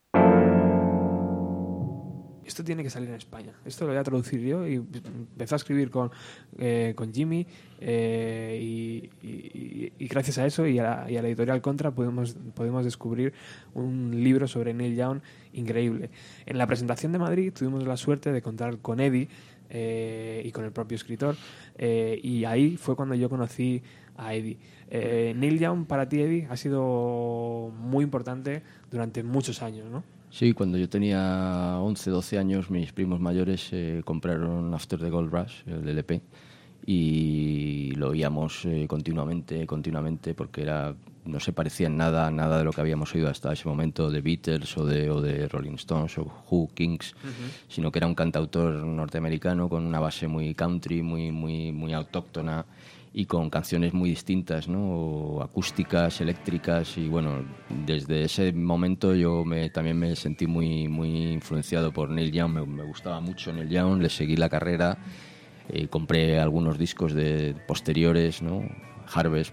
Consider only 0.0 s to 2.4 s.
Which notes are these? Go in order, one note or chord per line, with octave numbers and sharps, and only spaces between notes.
F#2 F3 A#3 D4 E4 A4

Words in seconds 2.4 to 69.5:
esto tiene que salir en España. Esto lo voy a traducir yo. Y empezó a escribir con, eh, con Jimmy. eh, y, gracias a eso y a, la, y a la editorial Contra pudimos, pudimos descubrir un libro sobre Neil Young increíble. En la presentación de Madrid tuvimos la suerte de contar con Eddie eh, y con el propio escritor. eh, y ahí fue cuando yo conocí a Eddie. Neil Young para ti, Eddie, ha sido muy importante durante muchos años, ¿no? Sí, cuando yo tenía 11, 12 años, mis primos mayores eh, compraron After the Gold Rush, el LP, y lo oíamos eh, continuamente, continuamente, porque era no se parecía en nada nada de lo que habíamos oído hasta ese momento de Beatles o de, o de Rolling Stones o Who, Kings, sino que era un cantautor norteamericano con una base muy country, muy, muy, muy autóctona y con canciones muy distintas, ¿no? acústicas, eléctricas y bueno, desde ese momento yo me, también me sentí muy, muy influenciado por Neil Young, me, gustaba mucho Neil Young, le seguí la carrera, eh, compré algunos discos de posteriores, ¿no? Harvest,